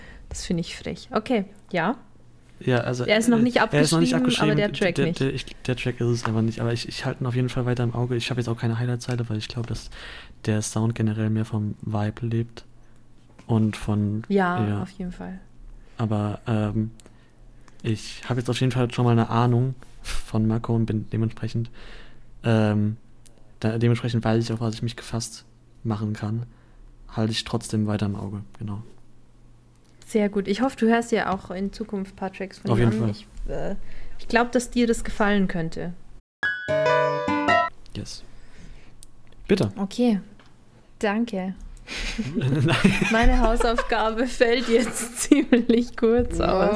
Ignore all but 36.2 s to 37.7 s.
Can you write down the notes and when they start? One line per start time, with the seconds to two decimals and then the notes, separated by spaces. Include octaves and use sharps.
36.43 F#6 G#6
36.68 D3 D#5
36.86 B4 D5
37.28 D4 B5
37.48 E5 F5 B5 E6 A#6 B6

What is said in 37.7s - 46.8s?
Yes. Bitte. Okay. Danke. Nein. Meine Hausaufgabe fällt jetzt ziemlich kurz aus.